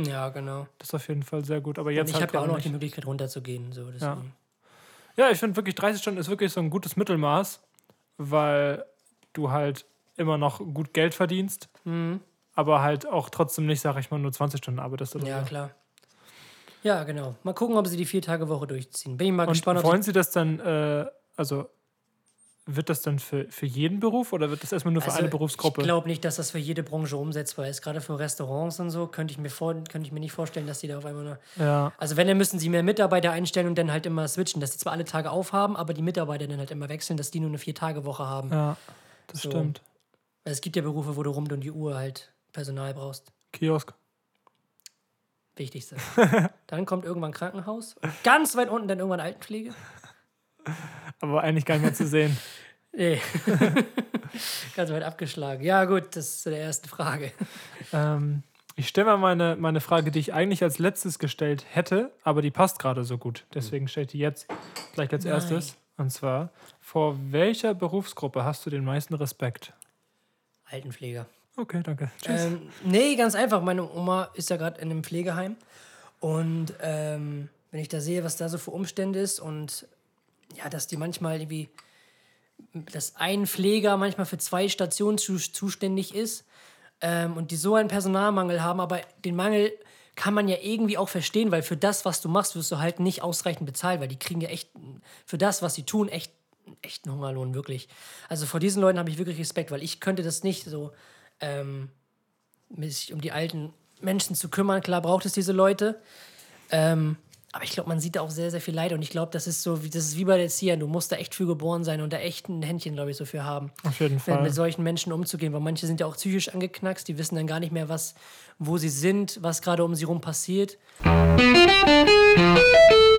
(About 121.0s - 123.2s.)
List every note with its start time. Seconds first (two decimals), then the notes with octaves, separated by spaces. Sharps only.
121.06 E2
121.38 B3
121.54 F4
121.68 G4
121.87 D4
122.07 G#4
122.37 F3
122.56 B4
122.74 E5
122.91 A4